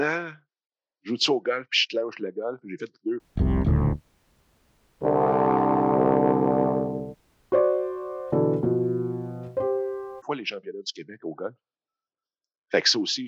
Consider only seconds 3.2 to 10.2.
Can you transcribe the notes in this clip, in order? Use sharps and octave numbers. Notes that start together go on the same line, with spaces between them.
F1 C2 C3
D#1 D2 A2
C2 D3
F#4 C5 D5
B2 D3 E3 A4
B2 F3
G4 C5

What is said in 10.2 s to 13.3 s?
fois les championnats du Québec au golf. Fait que ça aussi,